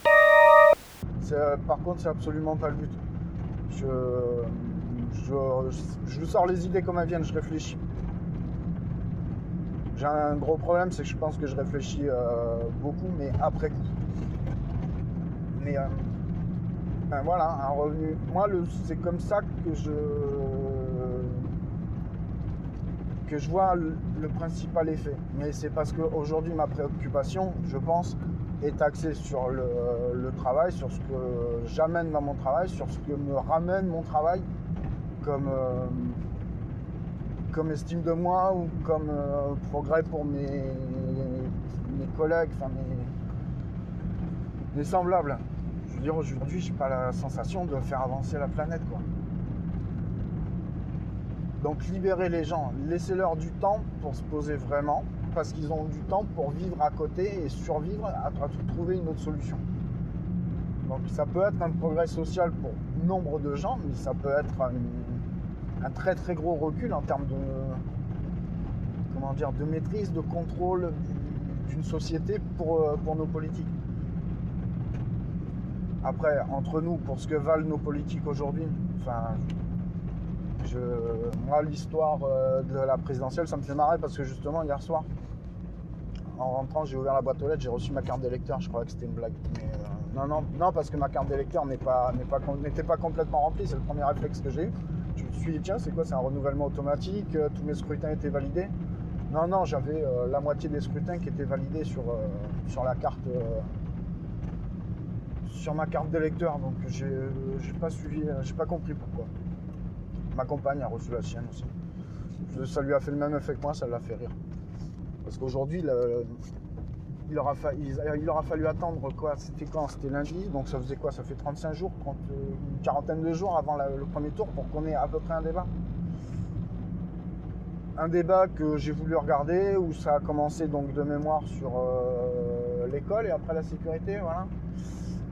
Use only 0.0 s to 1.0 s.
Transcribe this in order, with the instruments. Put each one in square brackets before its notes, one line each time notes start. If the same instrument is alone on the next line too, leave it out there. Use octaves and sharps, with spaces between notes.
[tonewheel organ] D5 D#5 A#5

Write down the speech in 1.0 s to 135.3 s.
C'est- Par contre, c'est absolument pas le but. Je, je, je vous sors les idées comme elles viennent, je réfléchis. J'ai un gros problème, c'est que je pense que je réfléchis euh, beaucoup, mais après coup. Mais euh, ben voilà, un revenu. Moi, c'est comme ça que je que je vois le, principal effet. Mais c'est parce qu'aujourd'hui, ma préoccupation, je pense, est axée sur le, le travail, sur ce que j'amène dans mon travail, sur ce que me ramène mon travail comme, euh, comme estime de moi ou comme euh, progrès pour mes, mes collègues, enfin mes, mes semblables. Je veux dire, aujourd'hui, j'ai pas la sensation de faire avancer la planète, quoi. Donc libérez les gens, laissez-leur du temps pour se poser vraiment, parce qu'ils ont du temps pour vivre à côté et survivre à, trouver une autre solution. Donc ça peut être un progrès social pour nombre de gens, mais ça peut être un, un très très gros recul en termes de comment dire de maîtrise, de contrôle d'une société pour, euh, pour nos politiques. Après, entre nous, pour ce que valent nos politiques aujourd'hui, enfin, moi, l'histoire euh, de la présidentielle, ça me fait marrer parce que justement, hier soir, en rentrant, j'ai ouvert la boîte aux lettres, j'ai reçu ma carte d'électeur. Je croyais que c'était une blague. Euh, non, non, non, parce que ma carte d'électeur n'était pas complètement remplie. C'est le premier réflexe que j'ai eu. Je me suis dit, tiens, c'est quoi C'est un renouvellement automatique euh, Tous mes scrutins étaient validés Non, non, j'avais la moitié des scrutins qui étaient validés sur, sur la carte. sur ma carte d'électeur, donc j'ai pas suivi, j'ai pas compris pourquoi. Ma compagne a reçu la sienne aussi. Ça lui a fait le même effet que moi, ça l'a fait rire. Parce qu'aujourd'hui, le- il, aura fallu attendre quoi C'était quand? C'était lundi, donc ça faisait quoi? Ça fait 35 jours, 30, euh, une quarantaine de jours avant le premier tour pour qu'on ait à peu près un débat. Un débat que j'ai voulu regarder, où ça a commencé donc de mémoire sur euh, l'école et après la sécurité, voilà.